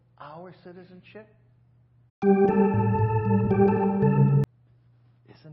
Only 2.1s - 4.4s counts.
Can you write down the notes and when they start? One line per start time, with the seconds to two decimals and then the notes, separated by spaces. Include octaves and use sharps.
2.22 G3 G4 G5
2.48 G3 A4 A5
2.74 A2
2.99 A2
3.25 G3
3.50 G3 G4 G5
3.68 A4 A5
3.76 G3
4.02 C#3 A4 A5
4.28 G3